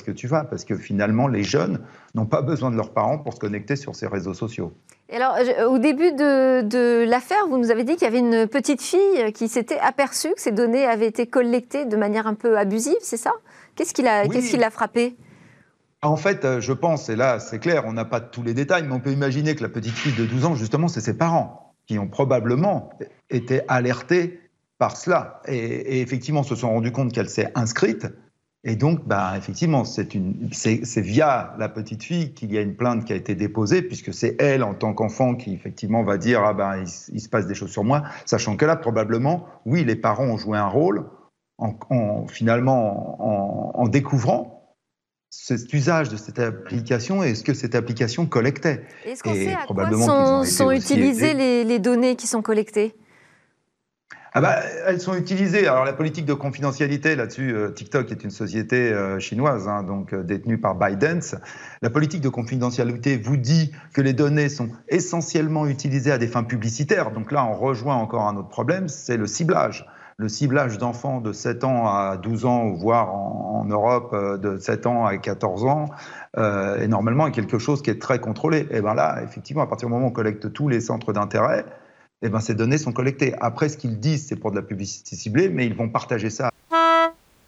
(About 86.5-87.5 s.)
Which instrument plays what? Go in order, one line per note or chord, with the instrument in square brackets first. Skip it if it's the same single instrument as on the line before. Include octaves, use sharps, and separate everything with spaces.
[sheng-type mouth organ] E4 E5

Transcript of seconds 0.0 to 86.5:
que tu vas? Parce que finalement, les jeunes n'ont pas besoin de leurs parents pour se connecter sur ces réseaux sociaux. Et alors, au début de, de l'affaire, vous nous avez dit qu'il y avait une petite fille qui s'était aperçue que ces données avaient été collectées de manière un peu abusive, c'est ça? Qu'est-ce qui l'a frappé en fait, euh, je pense, et là c'est clair, on n'a pas tous les détails, mais on peut imaginer que la petite fille de 12 ans, justement, c'est ses parents qui ont probablement été alertés par cela. Et, effectivement, se sont rendus compte qu'elle s'est inscrite. Et donc, bah, effectivement, c'est via la petite fille qu'il y a une plainte qui a été déposée, puisque c'est elle, en tant qu'enfant, qui effectivement va dire ah ben, il, se passe des choses sur moi, sachant que là, probablement, oui, les parents ont joué un rôle en, finalement en découvrant cet usage de cette application et ce que cette application collectait. Est-ce qu'on sait à quoi sont, utilisées les, données qui sont collectées? Ah bah, elles sont utilisées. Alors la politique de confidentialité là-dessus, euh, TikTok est une société euh, chinoise, hein, donc euh, détenue par ByteDance. La politique de confidentialité vous dit que les données sont essentiellement utilisées à des fins publicitaires. Donc là, on rejoint encore un autre problème, c'est le ciblage le ciblage d'enfants de 7 ans à 12 ans, voire en, Europe euh, de 7 ans à 14 ans, euh, est normalement quelque chose qui est très contrôlé. Et bien là, effectivement, à partir du moment où on collecte tous les centres d'intérêt, et ben ces données sont collectées. Après, ce qu'ils disent, c'est pour de la publicité ciblée, mais ils vont partager ça